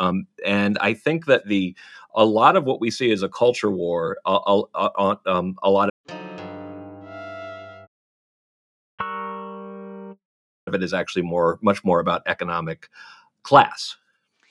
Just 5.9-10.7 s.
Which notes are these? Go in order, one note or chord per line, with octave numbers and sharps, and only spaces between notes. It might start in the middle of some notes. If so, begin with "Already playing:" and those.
D3 F3 F#3 D#4
G2
E5 F5
G3 A#4 C#6 E6 F#6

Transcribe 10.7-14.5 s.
of it is actually more much more about economic class